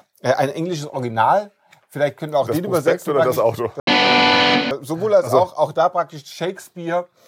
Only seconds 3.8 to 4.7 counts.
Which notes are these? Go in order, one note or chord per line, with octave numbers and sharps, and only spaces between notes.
B3 D4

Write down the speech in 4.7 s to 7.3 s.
Sowohl als also. auch, auch da praktisch Shakespeare